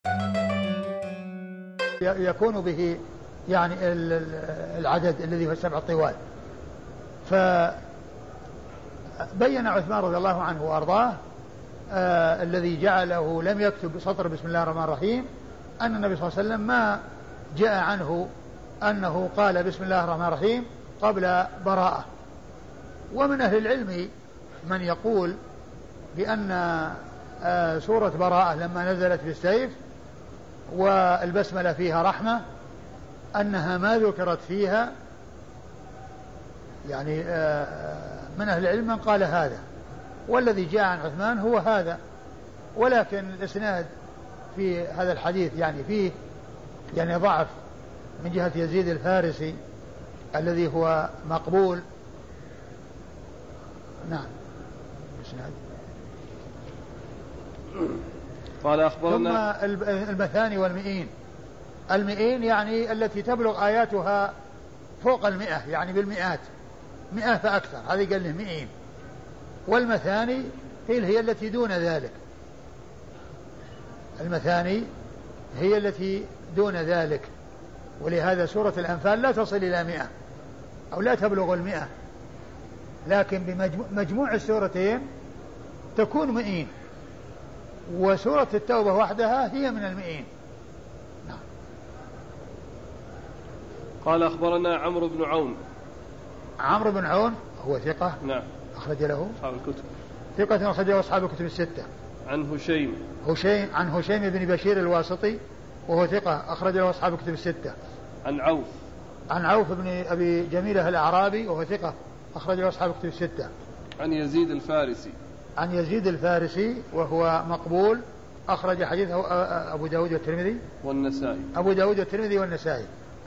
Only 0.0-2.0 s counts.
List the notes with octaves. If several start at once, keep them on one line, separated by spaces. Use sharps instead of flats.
G2 F#5
E5
G2 E5
D5
F#3
G3
F#3
C5